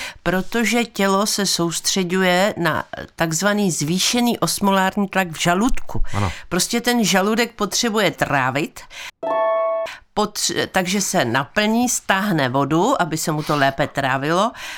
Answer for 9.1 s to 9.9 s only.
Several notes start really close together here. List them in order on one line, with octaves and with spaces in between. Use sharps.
E5 A5 C#6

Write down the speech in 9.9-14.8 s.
potře- takže se naplní, stáhne vodu, aby se mu to lépe trávilo